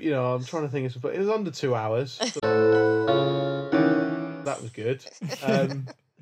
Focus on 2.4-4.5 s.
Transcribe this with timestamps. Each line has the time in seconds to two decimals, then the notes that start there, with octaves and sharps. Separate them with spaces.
2.43 A2 A4 C5 F#5
2.73 F#5 B5
3.08 C#3 F4 C#5
3.72 D#3 E3 C#4 F#5 D6